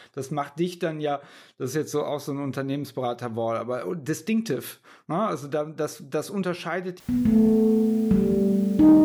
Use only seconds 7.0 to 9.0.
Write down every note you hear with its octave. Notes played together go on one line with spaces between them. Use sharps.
B3
A3
G3
D#4